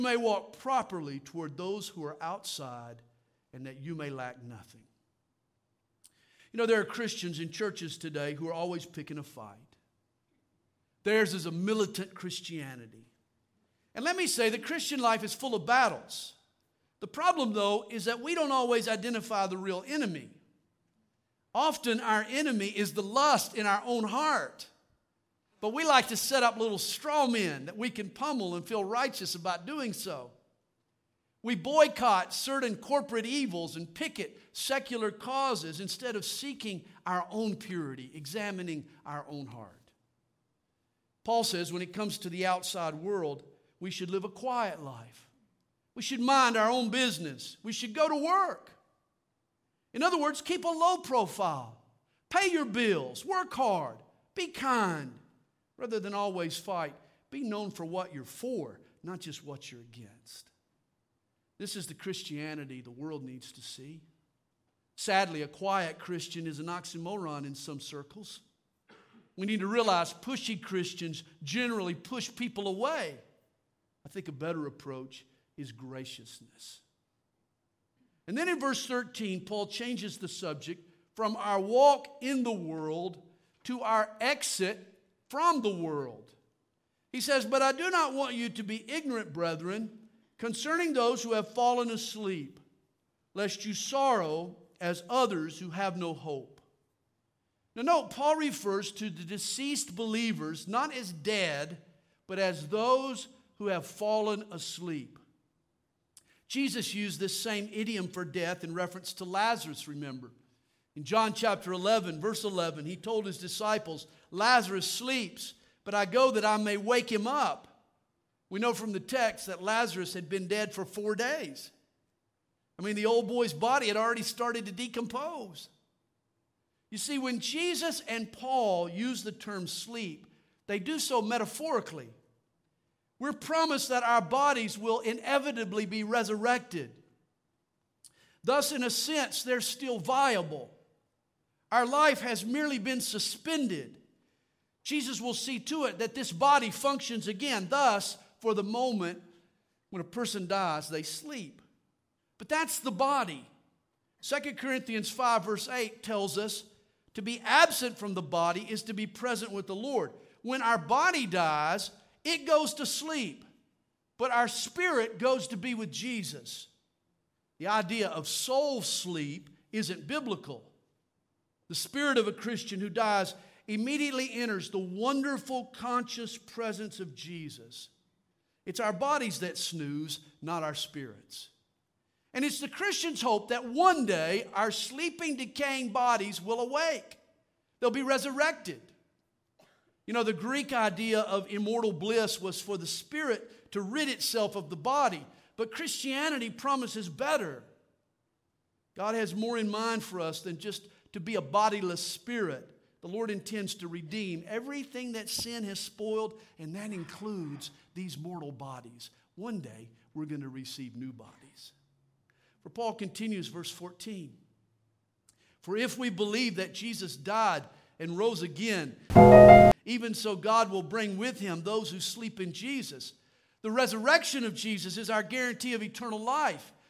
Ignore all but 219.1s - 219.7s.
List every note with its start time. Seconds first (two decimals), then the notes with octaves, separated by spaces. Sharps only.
219.15 B2 G#3 B3 F5
219.32 D#5
219.48 F5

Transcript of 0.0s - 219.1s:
may walk properly toward those who are outside and that you may lack nothing. You know, there are Christians in churches today who are always picking a fight. Theirs is a militant Christianity. And let me say, the Christian life is full of battles. The problem, though, is that we don't always identify the real enemy. Often, our enemy is the lust in our own heart. But we like to set up little straw men that we can pummel and feel righteous about doing so. We boycott certain corporate evils and picket secular causes instead of seeking our own purity, examining our own heart. Paul says when it comes to the outside world, we should live a quiet life. We should mind our own business. We should go to work. In other words, keep a low profile. Pay your bills. Work hard. Be kind rather than always fight, be known for what you're for, not just what you're against. This is the Christianity the world needs to see. Sadly, a quiet Christian is an oxymoron in some circles. We need to realize pushy Christians generally push people away. I think a better approach is graciousness. And then in verse 13, Paul changes the subject from our walk in the world to our exit from the world. He says, But I do not want you to be ignorant, brethren, concerning those who have fallen asleep, lest you sorrow as others who have no hope. Now, note, Paul refers to the deceased believers not as dead, but as those who have fallen asleep. Jesus used this same idiom for death in reference to Lazarus, remember. In John chapter 11, verse 11, he told his disciples, Lazarus sleeps, but I go that I may wake him up. We know from the text that Lazarus had been dead for four days. I mean, the old boy's body had already started to decompose. You see, when Jesus and Paul use the term sleep, they do so metaphorically. We're promised that our bodies will inevitably be resurrected. Thus, in a sense, they're still viable. Our life has merely been suspended. Jesus will see to it that this body functions again. Thus, for the moment, when a person dies, they sleep. But that's the body. 2 Corinthians 5, verse 8 tells us to be absent from the body is to be present with the Lord. When our body dies, it goes to sleep, but our spirit goes to be with Jesus. The idea of soul sleep isn't biblical. The spirit of a Christian who dies immediately enters the wonderful conscious presence of Jesus. It's our bodies that snooze, not our spirits. And it's the Christian's hope that one day our sleeping, decaying bodies will awake. They'll be resurrected. You know, the Greek idea of immortal bliss was for the spirit to rid itself of the body, but Christianity promises better. God has more in mind for us than just to be a bodiless spirit. The Lord intends to redeem everything that sin has spoiled, and that includes these mortal bodies. One day, we're going to receive new bodies. For Paul continues, verse 14. For if we believe that Jesus died and rose again,